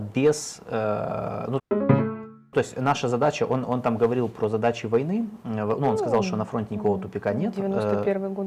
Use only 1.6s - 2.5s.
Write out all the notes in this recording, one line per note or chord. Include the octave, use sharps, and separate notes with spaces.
G#3
C#4
C#3
A3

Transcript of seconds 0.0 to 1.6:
без, э, ну